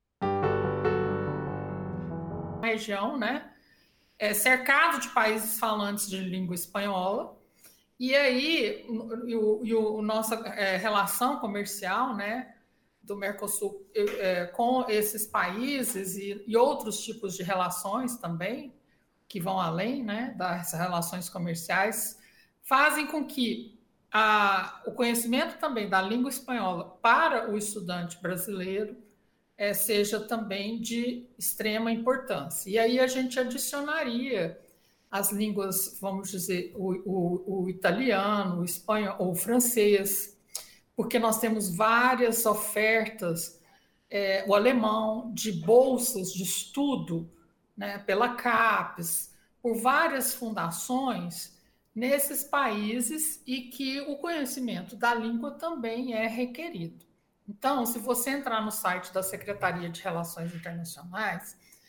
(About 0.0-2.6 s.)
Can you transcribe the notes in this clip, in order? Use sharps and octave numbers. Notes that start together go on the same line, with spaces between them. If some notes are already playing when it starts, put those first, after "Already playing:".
G2 G4
G1 F#4 A4
G1
F#3 F#4 A4
G2
G1
G1
F#3
E2
E3
F#1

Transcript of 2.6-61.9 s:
região né, é, cercado de países falantes de língua espanhola, e aí e o, e o nossa é, relação comercial né, do Mercosul é, com esses países e, e, outros tipos de relações também, que vão além né, das relações comerciais, fazem com que a, o conhecimento também da língua espanhola para o estudante brasileiro é, seja também de extrema importância. E aí a gente adicionaria as línguas, vamos dizer, o, o, o italiano, o espanhol, ou o francês, porque nós temos várias ofertas, é, o alemão, de bolsas de estudo né, pela CAPES, por várias fundações nesses países e que o conhecimento da língua também é requerido. Então, se você entrar no site da Secretaria de Relações Internacionais,